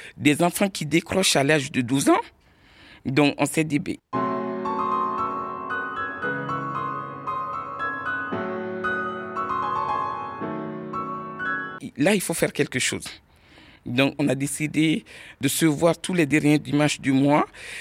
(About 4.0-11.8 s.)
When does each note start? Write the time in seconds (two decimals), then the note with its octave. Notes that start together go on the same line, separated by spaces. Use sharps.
4.13 C3 F#3 A3 G#5 C6
4.65 A5 C#6
4.79 C6 D#6
4.91 C6 D#6
5.18 C#6 E6
5.70 D#6 F#6
5.96 E6 G#6
6.22 C#3 E3 G#3 D#6 F#6
6.49 C#6 E6
6.75 C6 D#6
7.27 C6 D#6
7.53 C#6 E6
7.79 E6 G#6
8.06 D#6 F#6
8.32 A2 F#3 A3
8.84 D#6 F#6
9.36 C#6 E6
9.49 C6 D#6
9.62 G#5 C6
9.75 A5 C#6
9.88 G#5 C6
10.41 D#3 F#3 A3
10.93 C#6 E6
11.39 F#6
11.45 E6 G#6